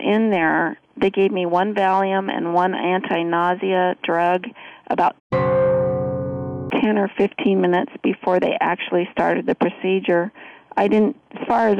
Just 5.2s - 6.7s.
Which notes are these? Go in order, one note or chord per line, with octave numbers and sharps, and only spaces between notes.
B1 F#2 C#3 C#4 C5 B6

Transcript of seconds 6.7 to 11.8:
10 or 15 minutes before they actually started the procedure. I didn't, as far as